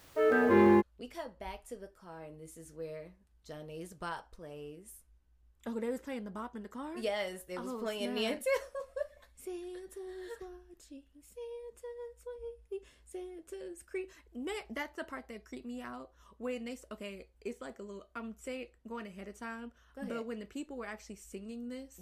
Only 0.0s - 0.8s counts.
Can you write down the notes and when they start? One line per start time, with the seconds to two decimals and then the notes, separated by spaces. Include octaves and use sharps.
0.16 D#4 A4
0.30 F#2 B3 A#4 G6
0.49 G2 G#3 C#4 F4 G4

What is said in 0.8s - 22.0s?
We cut back to the car, and this is where John A's bop plays. oh, they was playing the bop in the car? Yes, they was Oh, playing snap. too. Santa's watching, Santa's waiting, Santa's creep. That's the part that creeped me out when they. Okay, it's like a little. I'm saying going ahead of time, Go but when the people were actually singing this,